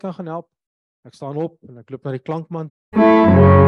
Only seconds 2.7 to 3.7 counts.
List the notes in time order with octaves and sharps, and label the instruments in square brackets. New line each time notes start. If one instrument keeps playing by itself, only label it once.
[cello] A3 E4
F#2 C#3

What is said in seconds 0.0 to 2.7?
kan gaan help." Ek staan op en ek loop na die klankman